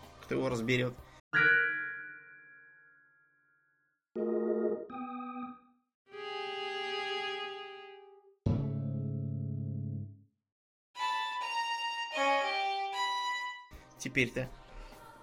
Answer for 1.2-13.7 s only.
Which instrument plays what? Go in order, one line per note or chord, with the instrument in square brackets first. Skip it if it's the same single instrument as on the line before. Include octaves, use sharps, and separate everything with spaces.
[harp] F6 F#6 G#6 A#6 B6 D7
[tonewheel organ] A3 F4 F#4 G#4 A#4 D#5
B3 G5 D#6
[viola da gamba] G4 G#4
[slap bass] G#2 C#3 A3
[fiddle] A5 B5
A#5
C#4 D#5
G4
B5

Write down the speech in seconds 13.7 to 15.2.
теперь-то?